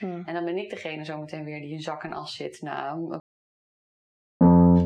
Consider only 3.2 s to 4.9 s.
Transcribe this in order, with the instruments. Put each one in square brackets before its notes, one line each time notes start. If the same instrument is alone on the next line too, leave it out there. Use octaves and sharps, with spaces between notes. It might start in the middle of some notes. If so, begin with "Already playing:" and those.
[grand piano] F2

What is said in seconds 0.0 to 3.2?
Mm. En dan ben ik degene zometeen weer die in zak en as zit na een